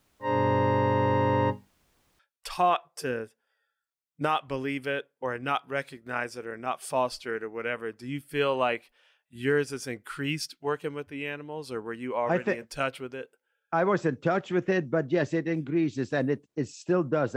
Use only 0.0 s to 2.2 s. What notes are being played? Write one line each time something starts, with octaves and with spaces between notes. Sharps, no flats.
G2 B2 D4 G#4 C5 A#5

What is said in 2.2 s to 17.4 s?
taught to not believe it or not recognize it or not foster it or whatever. Do you feel like yours has increased working with the animals or were you already thi- in touch with it? I was in touch with it, but yes, it increases and it, it still does